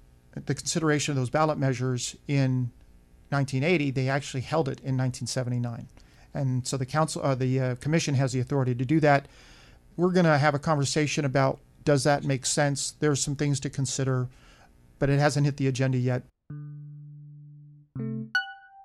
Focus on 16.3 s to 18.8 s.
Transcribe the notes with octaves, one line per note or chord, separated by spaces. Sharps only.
D3
C3 A3
G5 F#6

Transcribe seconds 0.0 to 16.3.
the consideration of those ballot measures in 1980. They actually held it in 1979. And so the council, uh, the uh, commission has the authority to do that. We're going to have a conversation about does that make sense? There's some things to consider, but it hasn't hit the agenda yet.